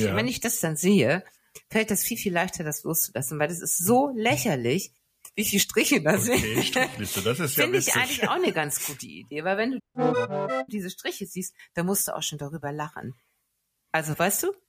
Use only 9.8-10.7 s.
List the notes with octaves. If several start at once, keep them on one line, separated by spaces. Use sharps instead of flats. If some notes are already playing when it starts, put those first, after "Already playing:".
D#3 B3 C4
A#2 B4 D#6
D3 G3
C4 E5